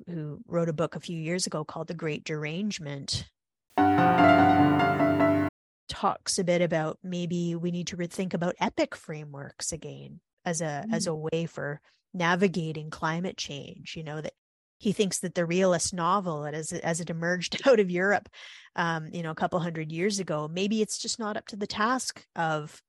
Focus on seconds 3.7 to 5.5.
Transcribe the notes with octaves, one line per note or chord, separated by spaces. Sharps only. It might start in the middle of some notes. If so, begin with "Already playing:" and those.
G2 F#5
F3 F#5
G2 F5
E5
F5
G2 F#5
F#5
D3
G2 F5
G2 E5
G2 E5